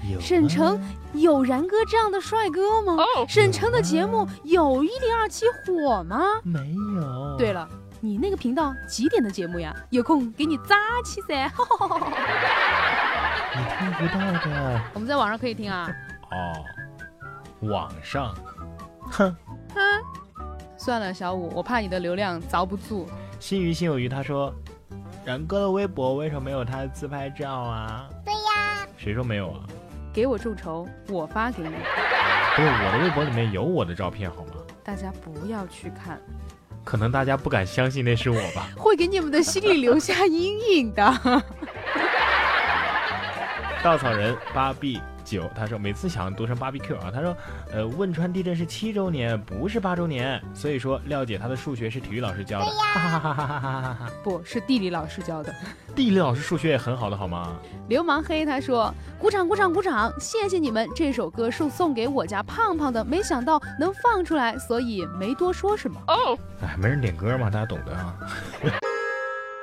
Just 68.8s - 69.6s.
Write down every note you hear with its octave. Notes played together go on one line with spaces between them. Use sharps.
G#4 A#4 C5 D#6 E6 G#6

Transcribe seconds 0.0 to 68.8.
有啊沈城有然哥这样的帅哥吗？哦沈城的节目有一零二七火吗？没有。对了，你那个频道几点的节目呀？有空给你扎起噻！你听不到的。我们在网上可以听啊。哦，网上，哼。哼算了，小五，我怕你的流量遭不住。心鱼心有余，他说：“然哥的微博为什么没有他的自拍照啊？”对呀。谁说没有啊？给我众筹，我发给你。不是我的微博里面有我的照片好吗？大家不要去看，可能大家不敢相信那是我吧。会给你们的心里留下阴影的。稻草人八 B 九，他说每次想读成 BBQ 啊，他说，呃，汶川地震是七周年，不是八周年，所以说廖姐她的数学是体育老师教的，哈哈哈哈哈哈哈哈， 不是地理老师教的，地理老师数学也很好的好吗？流氓黑他说，鼓掌鼓掌鼓掌，谢谢你们，这首歌是送给我家胖胖的，没想到能放出来，所以没多说什么。哦，哎，没人点歌嘛，大家懂的啊。